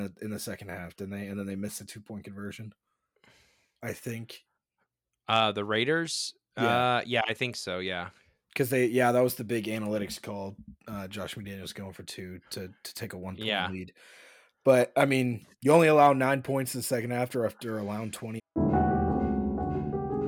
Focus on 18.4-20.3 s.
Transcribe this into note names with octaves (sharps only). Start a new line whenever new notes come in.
E1 D#2 D3 F#3 A3 E4
F#4
G4
C#2 C#3 F#3 A3 C4 F#4
F1 F2 D3 F#4
F#4
G4
C3 D#3 G#3 C4 G#4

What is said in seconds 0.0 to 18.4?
the in the second half, didn't they? And then they missed the two point conversion. I think uh, the Raiders. Yeah. Uh, yeah, I think so. Yeah, because they yeah that was the big analytics call. Uh, Josh McDaniels going for two to to take a one point Yeah. lead. But I mean, you only allow nine points in the second after after allowing twenty